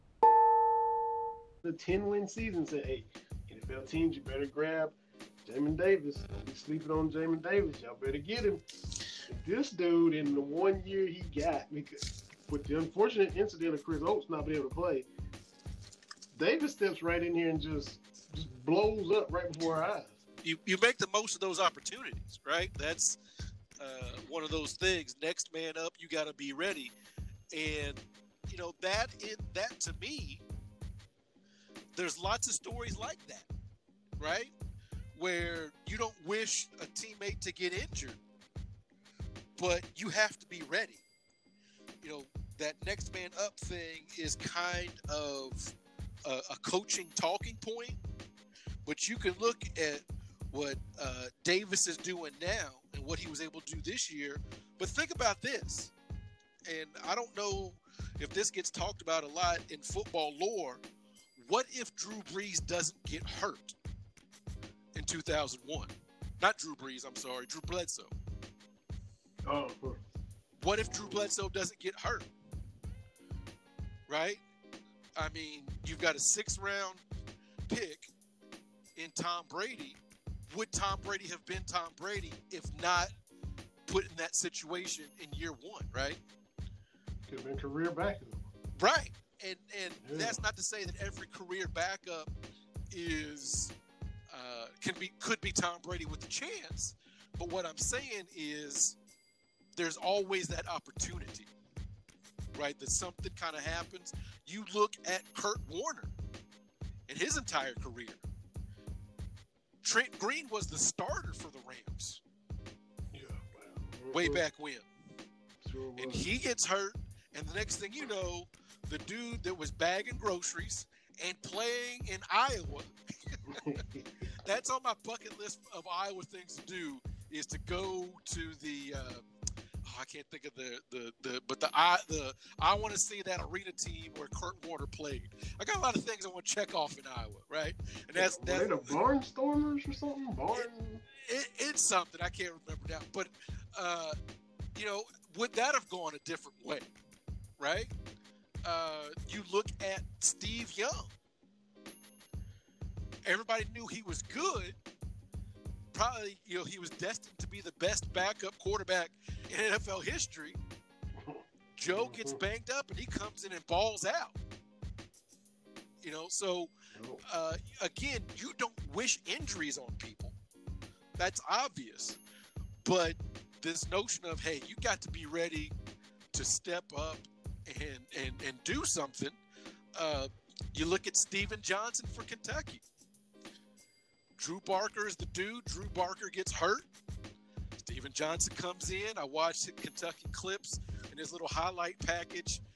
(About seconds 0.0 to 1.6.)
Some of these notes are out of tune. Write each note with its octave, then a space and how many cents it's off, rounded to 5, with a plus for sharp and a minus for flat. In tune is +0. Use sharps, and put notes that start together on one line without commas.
A#4 -5 A5 +0